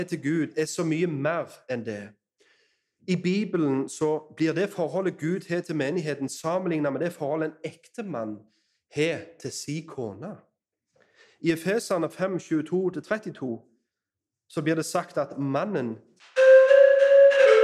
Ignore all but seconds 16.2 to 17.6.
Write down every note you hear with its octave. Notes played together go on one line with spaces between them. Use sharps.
C5
C#5
C#5
C#5
C5
A4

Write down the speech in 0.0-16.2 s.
til Gud, er så mye mer enn det. I Bibelen så blir det forholdet Gud har til menigheten, sammenlignet med det forholdet en ektemann har til si kone. I Efesene 5, 22-32 så blir det sagt at mannen